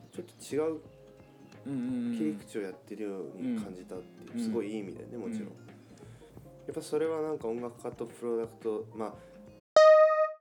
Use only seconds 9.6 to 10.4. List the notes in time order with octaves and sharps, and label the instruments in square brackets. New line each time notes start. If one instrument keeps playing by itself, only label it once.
[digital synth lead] D#5